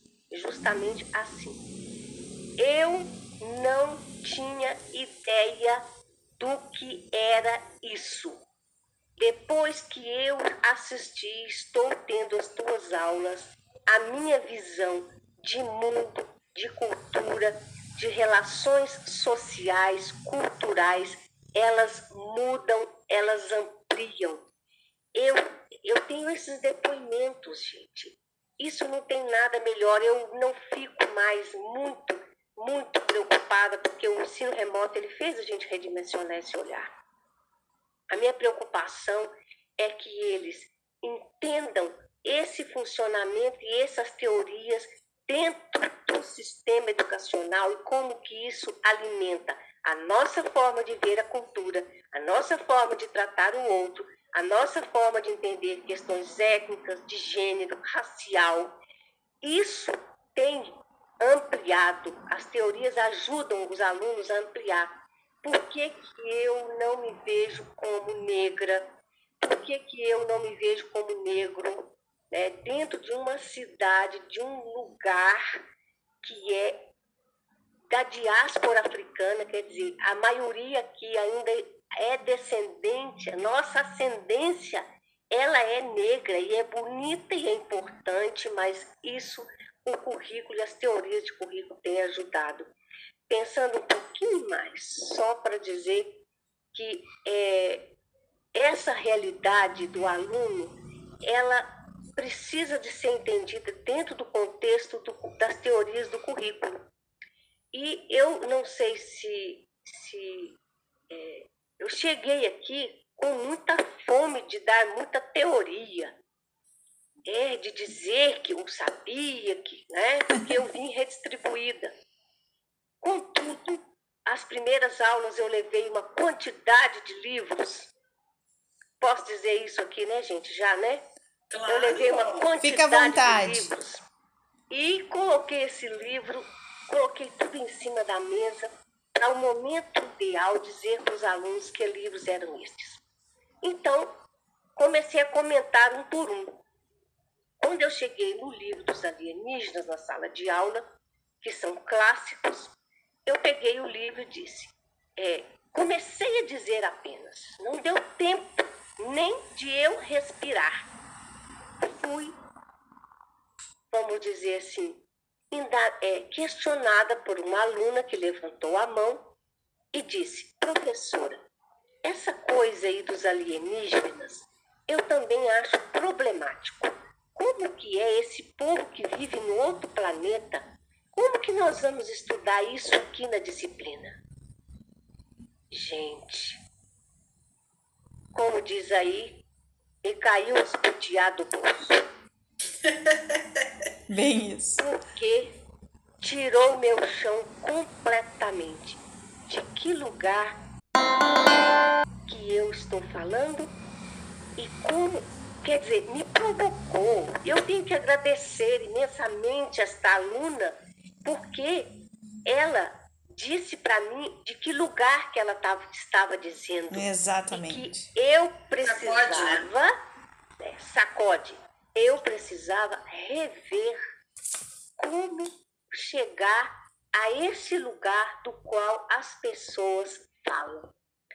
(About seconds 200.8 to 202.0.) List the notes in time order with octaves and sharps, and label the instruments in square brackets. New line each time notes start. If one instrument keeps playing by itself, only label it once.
[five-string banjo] C4
D4
C4
[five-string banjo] D4 [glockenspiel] A5 C6 G6 C7 G7